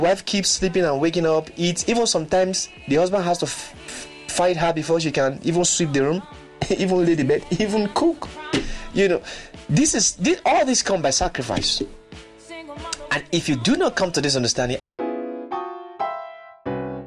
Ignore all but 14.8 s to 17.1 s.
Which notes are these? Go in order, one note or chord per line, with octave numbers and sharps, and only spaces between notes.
B3 C#4 E4 F4 G#4
F4 F#4 G5 A5 C#6 D#6
E5 F5 G5 B5 C6 E6
C2 C#4 F#4 B4